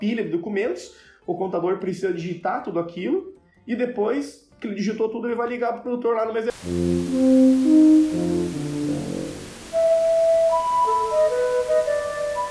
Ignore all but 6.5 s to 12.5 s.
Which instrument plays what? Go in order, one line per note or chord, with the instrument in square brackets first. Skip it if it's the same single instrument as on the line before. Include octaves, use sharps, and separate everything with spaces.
[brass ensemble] F2
C4
D#4
F2
D3
F#1
[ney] E5
E5
B5
A4
D#5
B4
D#5
D5
B5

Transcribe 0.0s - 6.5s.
pilha de documentos, o contador precisa digitar tudo aquilo, e depois que ele digitou tudo, ele vai ligar pro produtor lá no mês de